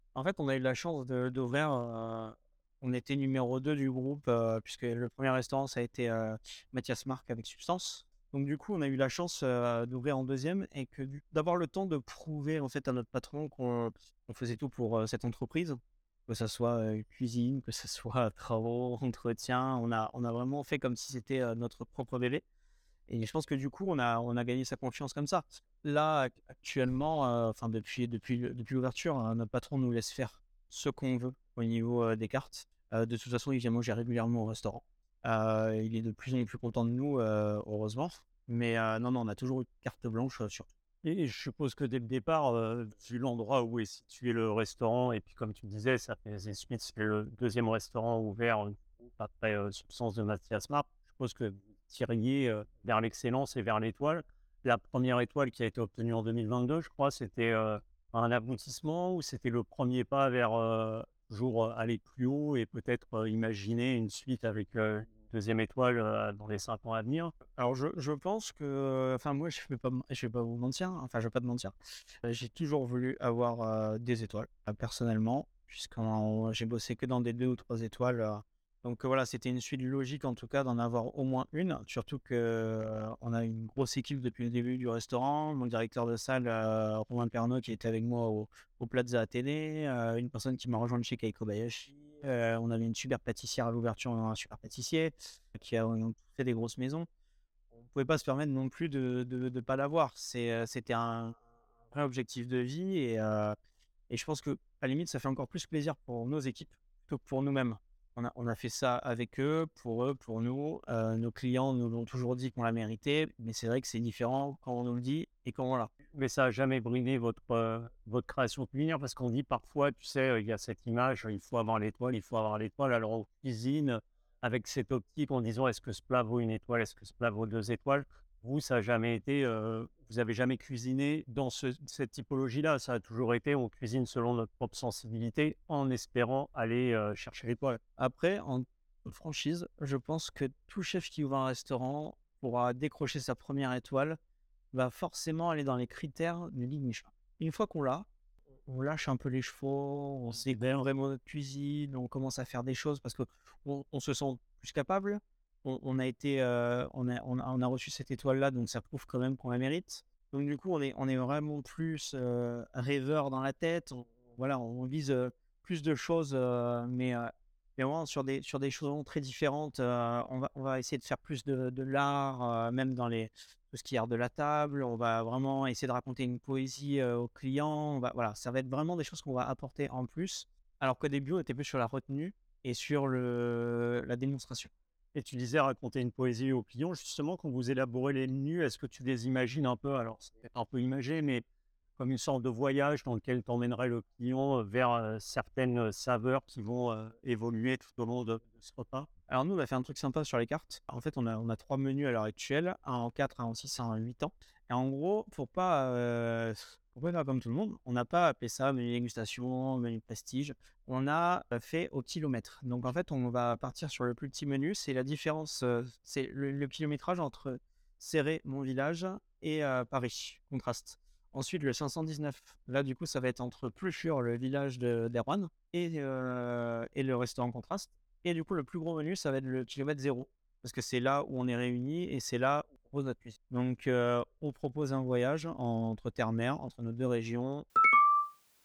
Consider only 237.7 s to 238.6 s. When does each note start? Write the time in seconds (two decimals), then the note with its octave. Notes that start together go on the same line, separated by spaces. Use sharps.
237.76 E6
237.84 C#7
237.93 D6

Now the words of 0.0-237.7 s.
En fait, on a eu la chance d'ouvrir. on était numéro 2 du groupe, puisque le premier restaurant, ça a été Mathias Marc avec Substance. Donc du coup, on a eu la chance d'ouvrir en deuxième et d'avoir le temps de prouver en fait à notre patron qu'on faisait tout pour cette entreprise, que ce soit cuisine, que ce soit travaux, entretien. On a, on a vraiment fait comme si c'était notre propre bébé. Et je pense que du coup, on a, on a gagné sa confiance comme ça. Là, actuellement, enfin depuis, depuis, depuis l'ouverture, hein, notre patron nous laisse faire ce qu'on veut au niveau des cartes. de toute façon, il vient manger régulièrement au restaurant. Il est de plus en plus content de nous, heureusement. Mais non, non, on a toujours eu carte blanche sur Et je suppose que dès le départ, vu l'endroit où est situé le restaurant, et puis comme tu disais, ça fait Smith, c'est le deuxième restaurant ouvert après Substance de Mathias Marp. Je suppose que vous tiriez vers l'excellence et vers l'étoile. La première étoile qui a été obtenue en 2022, je crois, c'était un aboutissement ou c'était le premier pas vers toujours aller plus haut et peut-être imaginer une suite avec deuxième étoile dans les cinq ans à venir Alors, je, je pense que, enfin, moi, je ne vais, pas, vais pas vous mentir, enfin, je vais pas te mentir. J'ai toujours voulu avoir des étoiles, personnellement, puisque j'ai bossé que dans des deux ou trois étoiles donc voilà, c'était une suite logique en tout cas d'en avoir au moins une, surtout qu'on euh, a une grosse équipe depuis le début du restaurant. Mon directeur de salle, euh, Romain Pernaud, qui était avec moi au, Plaza Athénée, euh, une personne qui m'a rejoint chez Keiko Bayashi. on avait une super pâtissière à l'ouverture, un super pâtissier qui a fait des grosses maisons. On ne pouvait pas se permettre non plus de ne pas l'avoir. C'était un vrai objectif de vie et, et je pense que à la limite, ça fait encore plus plaisir pour nos équipes que pour nous-mêmes. On a, fait ça avec eux, pour eux, pour nous. Euh, nos clients nous l'ont toujours dit qu'on l'a mérité, mais c'est vrai que c'est différent quand on nous le dit et quand on l'a. Mais ça n'a jamais bridé votre, euh, votre création culinaire parce qu'on dit parfois, tu sais, il y a cette image, il faut avoir l'étoile, il faut avoir l'étoile. Alors on cuisine avec cette optique en disant est-ce que ce plat vaut une étoile, est-ce que ce plat vaut deux étoiles? Vous, ça n'a jamais été, euh, vous avez jamais cuisiné dans cette typologie-là. Ça a toujours été, on cuisine selon notre propre sensibilité, en espérant aller euh, chercher l'étoile. Après, en franchise, je pense que tout chef qui ouvre un restaurant pourra décrocher sa première étoile, va forcément aller dans les critères du Ligue Michelin. Une fois qu'on l'a, on lâche un peu les chevaux, on sait vraiment notre cuisine, on commence à faire des choses parce que on se sent plus capable, on, a été, euh, on, a, on, a, reçu cette étoile-là, donc ça prouve quand même qu'on la mérite. Donc du coup, on est, on est vraiment plus euh, rêveur dans la tête. On, voilà, on vise euh, plus de choses, mais, mais vraiment sur des, sur des choses très différentes. on, va, on va essayer de faire plus de, de l'art, même dans les, tout ce qui est de la table. On va vraiment essayer de raconter une poésie aux clients. On voilà, ça va être vraiment des choses qu'on va apporter en plus. Alors qu'au début, on était plus sur la retenue et sur le, la démonstration. Et tu disais raconter une poésie aux clients. Justement, quand vous élaborez les menus, est-ce que tu les imagines un peu? Alors, c'est un peu imagé, mais comme une sorte de voyage dans lequel tu emmènerais le client euh, vers euh, certaines euh, saveurs qui vont évoluer tout au long de, ce repas? Alors nous, on a fait un truc sympa sur les cartes. En fait, on a, trois menus à l'heure actuelle, un en 4, un en 6, un en 8 ans. Et en gros, pour pas pourquoi pas comme tout le monde On n'a pas appelé ça menu dégustation, menu prestige. On a fait au kilomètre. Donc en fait, on va partir sur le plus petit menu. C'est la différence, euh, c'est le, kilométrage entre Serré, mon village, et euh, Paris, contraste. Ensuite, le 519. Là, du coup, ça va être entre Pluchur, le village d'Erwan, et, euh, et le restaurant contraste. Et du coup, le plus gros menu, ça va être le kilomètre zéro. Parce que c'est là où on est réunis et c'est là notre cuisine. Donc, euh, on propose un voyage entre terre-mer, entre nos deux régions.